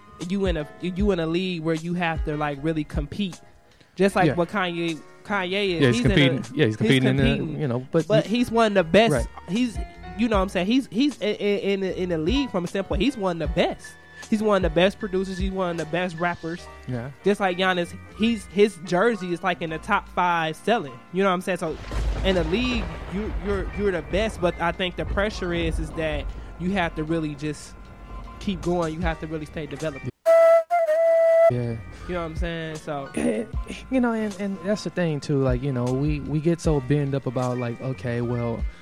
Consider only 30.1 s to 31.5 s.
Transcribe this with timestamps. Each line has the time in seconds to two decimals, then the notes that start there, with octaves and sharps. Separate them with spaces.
30.26 E5
30.71 F5
30.79 E5
30.87 D#5
30.95 E5